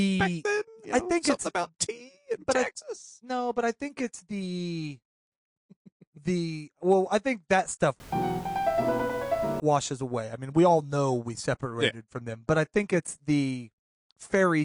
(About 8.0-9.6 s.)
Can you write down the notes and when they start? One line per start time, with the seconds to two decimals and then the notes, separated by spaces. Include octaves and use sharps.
8.12 E2 B2 F#3 G5
8.23 F#5
8.45 G5
8.56 G5
8.66 E5
8.78 B2 A#3 C#4 E4 E5
8.88 B4
8.99 B4
9.09 B4
9.21 C#5
9.31 E5
9.42 D3 G3 A#3 E4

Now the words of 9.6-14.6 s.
washes away. I mean, we all know we separated from them, but I think it's the fairy